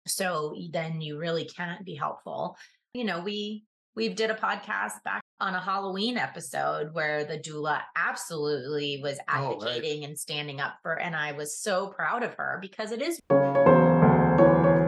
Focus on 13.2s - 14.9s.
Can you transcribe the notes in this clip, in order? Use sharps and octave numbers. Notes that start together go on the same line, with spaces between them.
C#3 C#5
C#5
E1 C5
D2
E3 C#5
C#5